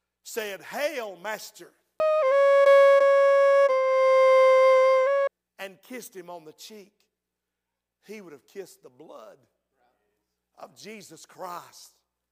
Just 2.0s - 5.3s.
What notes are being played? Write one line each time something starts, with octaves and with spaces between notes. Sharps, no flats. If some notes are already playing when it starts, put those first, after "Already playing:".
Already playing: D#5
C5
C#5
C#5
C#5
C5
C#5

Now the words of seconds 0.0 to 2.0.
said, Hail, Master,